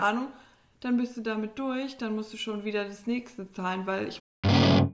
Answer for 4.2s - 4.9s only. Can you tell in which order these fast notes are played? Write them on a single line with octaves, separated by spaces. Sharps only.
G2 A#3 C#3 A3 F#3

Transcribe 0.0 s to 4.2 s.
Ahnung. Dann bist du damit durch, dann musst du schon wieder das nächste zahlen, weil ich